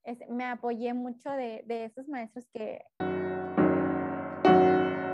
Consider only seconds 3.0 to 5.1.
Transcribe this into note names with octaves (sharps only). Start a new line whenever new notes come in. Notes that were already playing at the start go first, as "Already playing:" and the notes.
Already playing: F#1 F#2 D#3 F#3 F#4
F#1 F#2 D#3 F#3
F#1 F#2 D#3 F#3 F#4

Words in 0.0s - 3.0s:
me apoyé mucho de, esos maestros que,